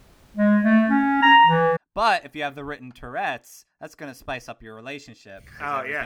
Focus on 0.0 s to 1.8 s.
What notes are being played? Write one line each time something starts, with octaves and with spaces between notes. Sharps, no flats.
G#3
A3
C#4
A#5
E3